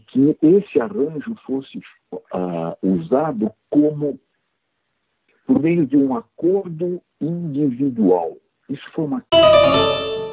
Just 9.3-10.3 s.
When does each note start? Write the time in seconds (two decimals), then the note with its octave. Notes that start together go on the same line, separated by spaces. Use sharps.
9.32 E4
9.43 D#5
9.53 D5
9.64 C#4
9.74 A4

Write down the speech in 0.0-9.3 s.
que esse arranjo fosse uh, usado como por meio de um acordo individual. Isso foi uma